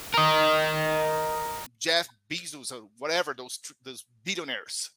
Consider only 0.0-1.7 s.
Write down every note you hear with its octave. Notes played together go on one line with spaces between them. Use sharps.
A#4 D#5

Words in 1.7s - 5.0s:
Jeff Bezos or whatever those those billionaires